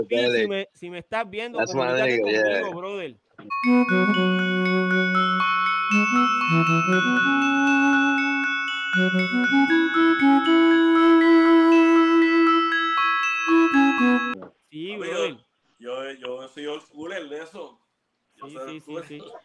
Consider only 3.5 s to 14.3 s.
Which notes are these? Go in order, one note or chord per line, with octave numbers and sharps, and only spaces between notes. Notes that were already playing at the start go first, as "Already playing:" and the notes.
Already playing: C#6
B3 C#7
F#3 F#6
G#3
F#3 F#7
F#6
C#7
F#6
E6
C#6
C#7
G#3 E7
B3
E6
C#6
E3
E3 E7
F#3
F#6
B3
F#6
C#4
E7
E7
F#6
C#7
F#6
F#7
F#3 F#6
F#3
C#7
B3
F#6
C#4
E4 G#6
E4 E6
C#4 C#7
E4 F#7
G#6
E6
B6
E6
E7
E6
B6
E6
G#6
C#6
E7
E4 C#6
C#4 G#6
B3 C#6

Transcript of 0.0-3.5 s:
Si me, si me estás viendo, conmigo, brother.